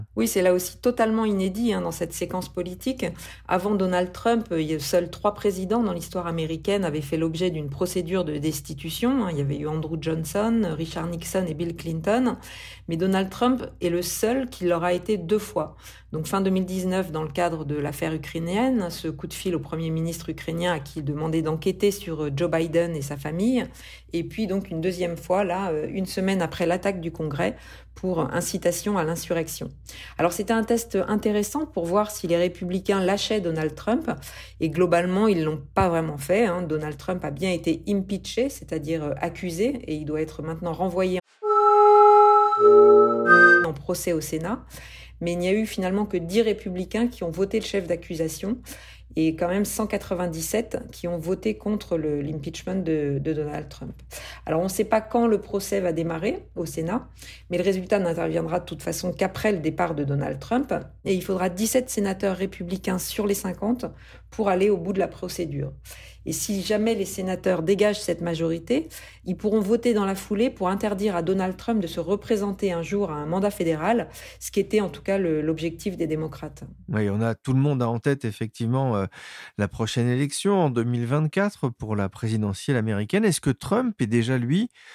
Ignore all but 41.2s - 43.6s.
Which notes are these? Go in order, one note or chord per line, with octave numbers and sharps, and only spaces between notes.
G#4 E6
A#2 G#4
F3 D#6 G6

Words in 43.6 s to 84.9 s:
en procès au Sénat. Mais il n'y a eu finalement que 10 républicains qui ont voté le chef d'accusation et quand même 197 qui ont voté contre l'impeachment de, Donald Trump. Alors on ne sait pas quand le procès va démarrer au Sénat, mais le résultat n'interviendra de toute façon qu'après le départ de Donald Trump, et il faudra 17 sénateurs républicains sur les 50 pour aller au bout de la procédure. Et si jamais les sénateurs dégagent cette majorité, ils pourront voter dans la foulée pour interdire à Donald Trump de se représenter un jour à un mandat fédéral, ce qui était en tout cas l'objectif des démocrates. Oui, on a tout le monde a en tête effectivement euh, la prochaine élection en 2024 pour la présidentielle américaine. Est-ce que Trump est déjà lui